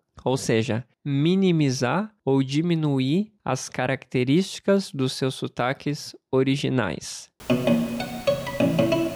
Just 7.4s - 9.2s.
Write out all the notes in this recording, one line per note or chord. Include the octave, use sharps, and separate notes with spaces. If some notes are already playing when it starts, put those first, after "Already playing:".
B2
D#2
F#5
C#5
B5
A1
A2
E4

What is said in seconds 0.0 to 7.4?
Ou seja, minimizar ou diminuir as características dos seus sotaques originais.